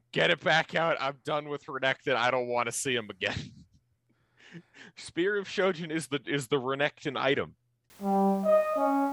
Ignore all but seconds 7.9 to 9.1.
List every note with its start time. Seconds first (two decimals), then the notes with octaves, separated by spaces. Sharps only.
8.02 G3
8.44 D#5
8.76 C#4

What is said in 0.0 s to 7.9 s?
Get it back out. I'm done with Renekton. I don't want to see him again. Spear of Shojin is the is the Renekton item